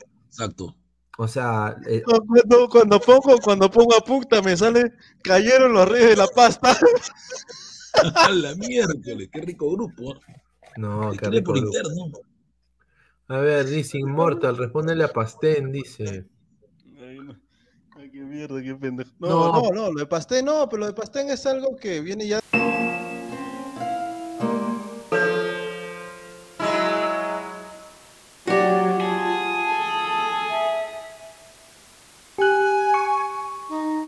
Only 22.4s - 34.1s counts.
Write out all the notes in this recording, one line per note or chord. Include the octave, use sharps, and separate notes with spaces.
F3 A#3 C#4 E7
C4 C#4
E4 F5
G3 G#3 A#3
F3 A4 B4 C#5
F#3 G#3 E4
F#3 F#4 G4 D5
F4 G#4 A5
A4
E5
G4 G#5 F#6
C#6
D#4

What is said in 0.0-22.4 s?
Exacto. O sea, eh, No, Cuando, cuando pongo, cuando pongo a puta me sale, cayeron los reyes de la pasta. A la miércoles, qué rico grupo. no, qué rico por grupo. interno. A ver, dice Immortal, respóndele a Pastén, dice. Ay, qué mierda, qué pendejo. No, No. no, no, lo de Pastén no, pero lo de Pastén es algo que viene ya